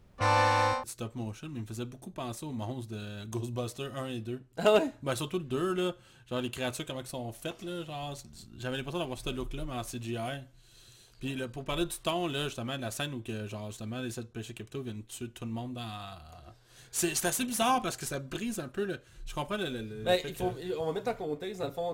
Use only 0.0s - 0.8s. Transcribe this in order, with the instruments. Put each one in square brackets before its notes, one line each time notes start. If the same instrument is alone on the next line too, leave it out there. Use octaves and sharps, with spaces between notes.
[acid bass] G#2 [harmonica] B3 C4 [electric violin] D5 A5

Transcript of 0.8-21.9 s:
du stop motion, mais il me faisait beaucoup penser aux monstres de Ghostbusters 1 et 2. Ah ouais? Ben surtout le 2 là, genre les créatures comment elles sont faites là, genre j'avais l'impression d'avoir ce look là mais en CGI. Puis là, pour parler du ton là, justement de la scène où que genre justement les 7 péchés capitaux viennent tuer tout le monde dans... C'est c'est assez bizarre parce que ça brise un peu le... Je comprends le... le- le Ben, fait il faut, que- on va mettre en contexte, dans le fond,